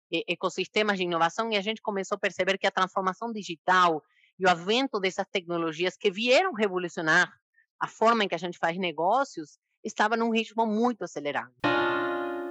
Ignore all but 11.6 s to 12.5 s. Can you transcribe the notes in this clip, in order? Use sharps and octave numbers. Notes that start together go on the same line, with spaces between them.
C#4 D4 F4 D#5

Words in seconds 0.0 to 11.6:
ecossistemas de inovação e a gente começou a perceber que a transformação digital e o avento dessas tecnologias que vieram revolucionar a forma em que a gente faz negócios estava num ritmo muito acelerado.